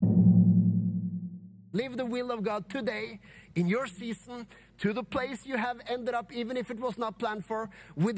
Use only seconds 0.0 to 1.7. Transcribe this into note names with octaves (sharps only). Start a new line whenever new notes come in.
A2 F3 F#3 G#3